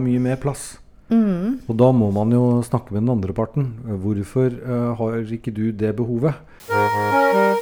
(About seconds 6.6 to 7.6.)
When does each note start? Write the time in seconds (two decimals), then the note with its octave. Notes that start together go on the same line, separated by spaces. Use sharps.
6.70 G#2 A#4
6.90 G#2
7.12 C#4
7.33 G3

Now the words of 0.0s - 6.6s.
mye mer plass. Mm. Og da må man jo snakke med den andre parten. Hvorfor uh, har ikke du det behovet?